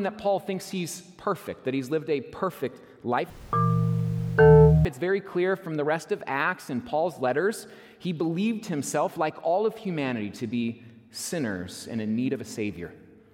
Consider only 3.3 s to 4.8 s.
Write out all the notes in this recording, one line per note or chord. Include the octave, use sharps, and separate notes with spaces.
A#2 E3
D2 D#3 A4